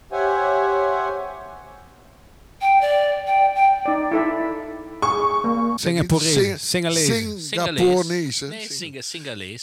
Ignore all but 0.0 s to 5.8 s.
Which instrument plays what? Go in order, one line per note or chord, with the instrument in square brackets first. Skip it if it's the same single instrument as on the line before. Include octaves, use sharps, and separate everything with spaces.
[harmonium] G4 C5 C#5 E5 F#5 G#5
[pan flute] G5
D5
G5
G5
[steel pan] D#4 D5
E4 A4 E5
[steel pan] G#4 [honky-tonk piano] C#6
[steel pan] A#3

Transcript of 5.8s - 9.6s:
Singaporezen. Singalezen. Singaporenezen. Nee, Singa, Singalees.